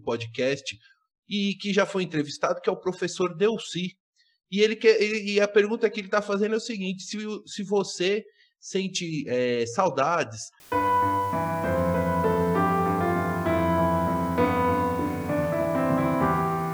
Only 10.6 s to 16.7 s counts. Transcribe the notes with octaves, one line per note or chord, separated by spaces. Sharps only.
G2 B4
G2
E3
F2 C5
E3 B4
F2 A4
G2 G4
G2
F4
E3
F2 E4
E3
F2
G2 B3
G2
D3
E2 D4
E4
E3
C4
E2
E4
E2 G4